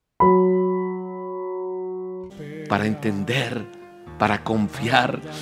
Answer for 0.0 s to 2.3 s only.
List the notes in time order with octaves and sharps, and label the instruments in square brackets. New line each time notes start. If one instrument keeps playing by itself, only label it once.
[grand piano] F#3 B5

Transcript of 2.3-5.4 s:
para entender, para confiar,